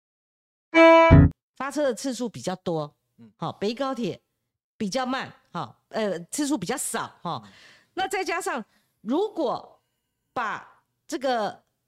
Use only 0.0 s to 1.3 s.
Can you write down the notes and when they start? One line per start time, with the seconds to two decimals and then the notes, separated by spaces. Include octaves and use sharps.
0.75 E4
1.11 G1 E2 C#3